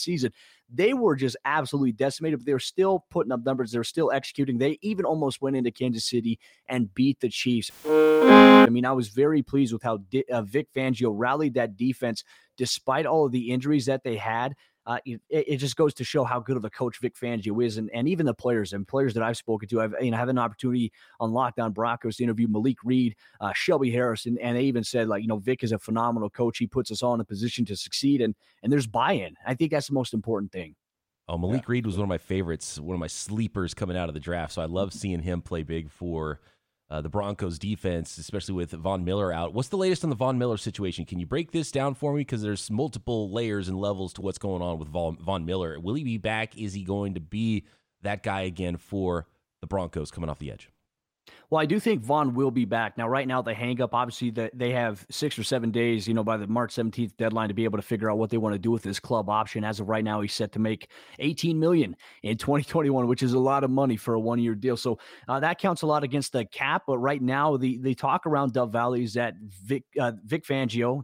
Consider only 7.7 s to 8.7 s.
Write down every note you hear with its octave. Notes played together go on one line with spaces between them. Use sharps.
D#3
G#3 C4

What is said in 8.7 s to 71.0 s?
I mean, I was very pleased with how uh, Vic Fangio rallied that defense despite all of the injuries that they had uh, it, it, just goes to show how good of a coach Vic Fangio is, and, and even the players and players that I've spoken to. I've you know have an opportunity on Locked On Broncos to interview Malik Reed, uh, Shelby Harrison, and, and they even said like you know Vic is a phenomenal coach. He puts us all in a position to succeed, and and there's buy-in. I think that's the most important thing. Oh, Malik yeah. Reed was one of my favorites, one of my sleepers coming out of the draft. So I love seeing him play big for uh, the Broncos defense, especially with Von Miller out. What's the latest on the Von Miller situation? Can you break this down for me? Because there's multiple layers and levels to what's going on with Von, Von Miller. Will he be back? Is he going to be that guy again for the Broncos coming off the edge? Well, I do think Von will be back. Now, right now, the hang up, obviously, that they have six or seven days, you know, by the March 17th deadline to be able to figure out what they want to do with this club option. As of right now, he's set to make 18 million in 2021, which is a lot of money for a one year deal. So uh, that counts a lot against the cap. But right now, the, the talk around Dove Valley is that Vic, uh, Vic Fangio,